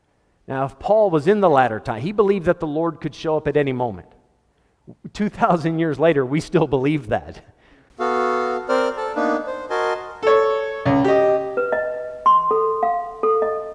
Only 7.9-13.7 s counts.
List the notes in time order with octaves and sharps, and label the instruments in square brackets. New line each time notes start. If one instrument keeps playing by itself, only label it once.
[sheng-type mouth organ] B3 F#4 A4 F5
C4 A#4 C5 D5 F6
A4 A5
A#3 B3 D4 D#4 B4
C5
F#4 A#4 D#5 G#5 A5 C6
[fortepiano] A4 C#5
C#2
G4 D#5
[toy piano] B4
D#5
C6
A4
F5
A4
D#5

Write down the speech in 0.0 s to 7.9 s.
Now, if Paul was in the latter time, he believed that the Lord could show up at any moment. 2,000 years later, we still believe that.